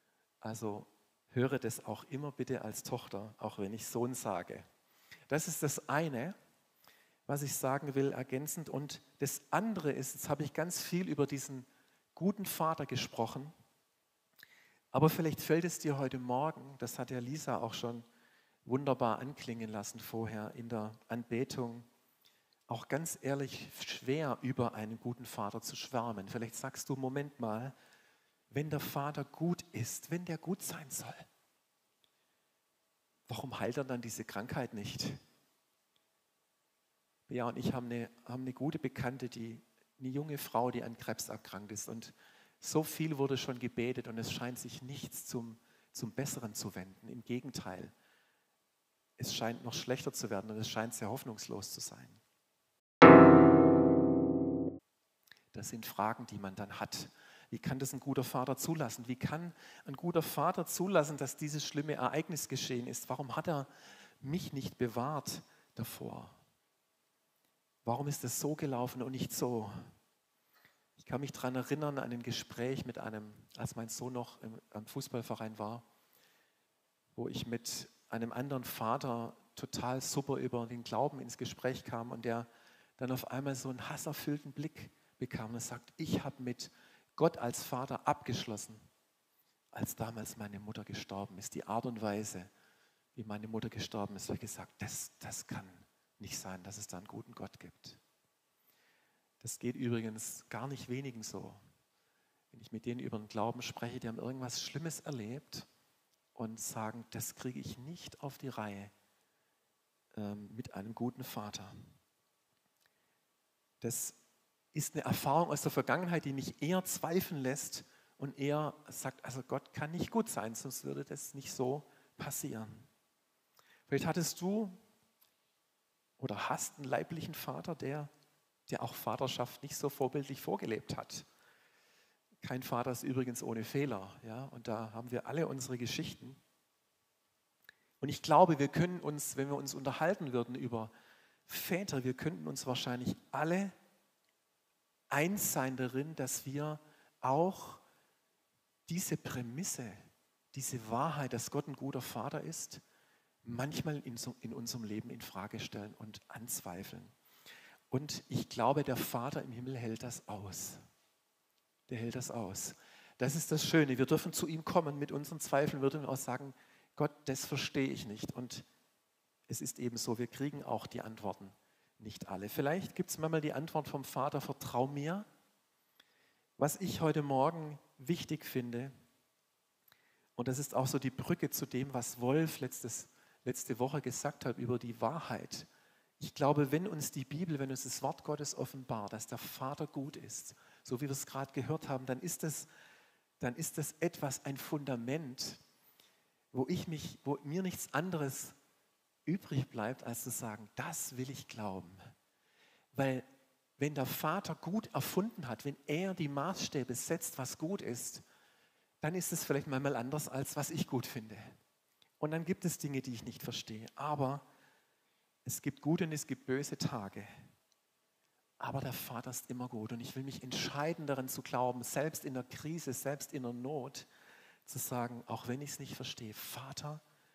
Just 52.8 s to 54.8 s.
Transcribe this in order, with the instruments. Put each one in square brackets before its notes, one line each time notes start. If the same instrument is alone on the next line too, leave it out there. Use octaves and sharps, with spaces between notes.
[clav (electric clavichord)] F#2 C3 D#3 E3